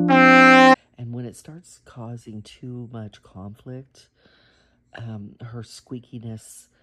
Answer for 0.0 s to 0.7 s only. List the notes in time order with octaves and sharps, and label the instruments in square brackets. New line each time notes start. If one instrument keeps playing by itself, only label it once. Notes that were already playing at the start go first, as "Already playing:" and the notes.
Already playing: [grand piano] F3 D4
[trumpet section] C4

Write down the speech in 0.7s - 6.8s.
And when it starts causing too much conflict, um, her squeakiness,